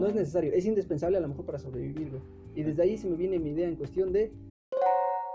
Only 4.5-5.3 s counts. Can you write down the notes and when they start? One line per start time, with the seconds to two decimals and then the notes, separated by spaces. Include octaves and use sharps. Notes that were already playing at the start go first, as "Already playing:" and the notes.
4.72 C5
4.77 C#5
4.82 F#5
4.86 A#5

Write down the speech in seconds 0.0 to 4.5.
No es necesario, es indispensable a lo mejor para sobrevivir, güey. Y desde ahí se me viene mi idea en cuestión de